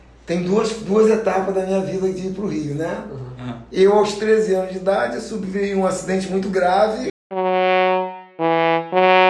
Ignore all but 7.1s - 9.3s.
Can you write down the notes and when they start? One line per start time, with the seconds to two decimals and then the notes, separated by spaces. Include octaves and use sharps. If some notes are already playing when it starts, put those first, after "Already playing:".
7.33 F#3
8.40 E3
8.93 F#3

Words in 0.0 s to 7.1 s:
tem duas, duas etapas da minha vida de ir para o Rio, né? Aham. Eu, aos 13 anos de idade, eu sobrevivi um acidente muito Eu grave.